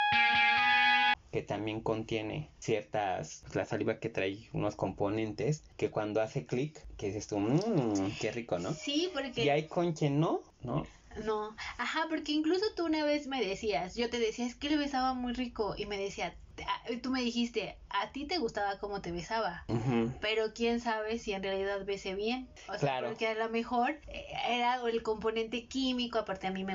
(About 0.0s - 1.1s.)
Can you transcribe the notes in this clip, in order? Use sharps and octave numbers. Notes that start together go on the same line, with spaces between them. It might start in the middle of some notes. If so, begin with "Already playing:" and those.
Already playing: G#5
A#3
A#3
B3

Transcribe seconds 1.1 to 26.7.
que también contiene ciertas, la saliva que trae unos componentes que cuando hace clic, que dices tú, mmm, qué rico, ¿no? Sí, porque... Y hay con quien no, ¿no? No, ajá, porque incluso tú una vez me decías, yo te decía, es que le besaba muy rico y me decía, tú me dijiste, a ti te gustaba cómo te besaba, pero quién sabe si en realidad bese bien. O sea, porque a lo mejor eh, era el componente químico, aparte a mí me